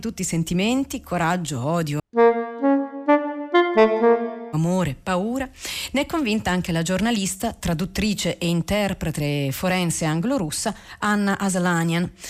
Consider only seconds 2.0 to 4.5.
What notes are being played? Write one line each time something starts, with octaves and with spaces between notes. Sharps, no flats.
A#3
C#4
D4
F4
A3
A#3